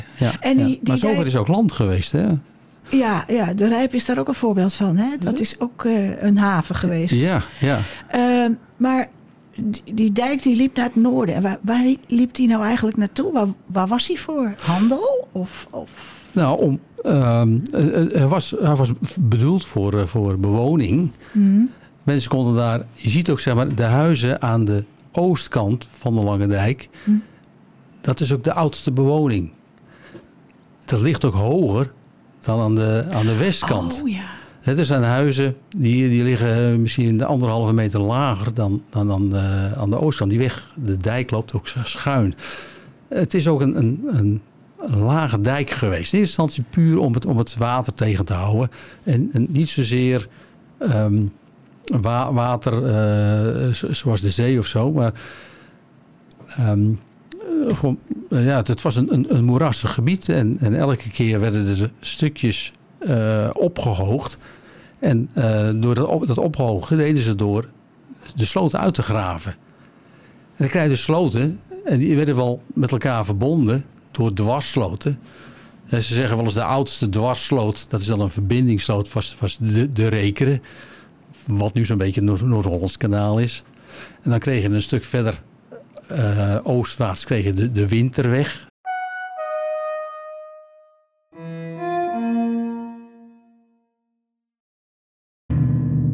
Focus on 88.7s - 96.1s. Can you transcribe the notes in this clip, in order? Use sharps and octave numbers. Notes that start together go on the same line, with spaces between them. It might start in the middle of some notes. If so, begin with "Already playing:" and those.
F#5
D#5
E3
F4
A#3
D#2 B2 D3 D#3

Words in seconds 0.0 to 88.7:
ja, en die, ja. Maar zover is ook land geweest, hè? Ja, ja, de Rijp is daar ook een voorbeeld van. Hè? Dat is ook uh, een haven geweest. Ja, ja. Uh, maar die, die, dijk die liep naar het noorden. En waar, waar liep die nou eigenlijk naartoe? Waar, waar was hij voor? Handel? Of, of... Nou, om, hij, was, hij was bedoeld voor, eh, voor bewoning. Mm. Mensen konden daar... Je ziet ook zeg maar, de huizen aan de oostkant van de Lange Dijk. Mm. Dat is ook de oudste bewoning. Dat ligt ook hoger dan aan de, aan de westkant. Oh ja. er zijn huizen die, die liggen misschien de anderhalve meter lager dan, dan, dan de, aan de oostkant. Die weg, de dijk loopt ook schuin. Het is ook een, een, een, lage dijk geweest. In eerste instantie puur om het, om het water tegen te houden. En, en niet zozeer um, wa water uh, zoals de zee of zo. Maar um, gewoon eh, ja, het was een, een, een moerassig gebied. En, en elke keer werden er stukjes uh, opgehoogd. En door dat, op, dat ophogen deden ze door de sloten uit te graven. En dan krijg je sloten. En die werden wel met elkaar verbonden door dwarssloten. En ze zeggen wel eens de oudste dwarssloot. Dat is dan een verbindingssloot. Was, was de, de Rekeren. Wat nu zo'n beetje Noord-Hollands kanaal is. En dan kreeg je een stuk verder uh, oostwaarts kreeg je de, de winterweg.